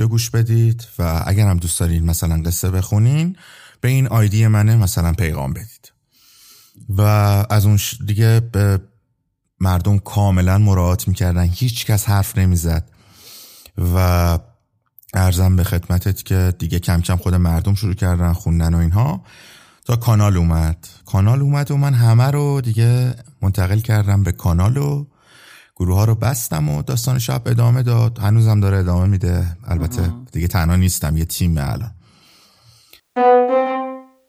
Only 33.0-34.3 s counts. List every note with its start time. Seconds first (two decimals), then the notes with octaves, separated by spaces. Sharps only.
33.17 B3
33.49 C4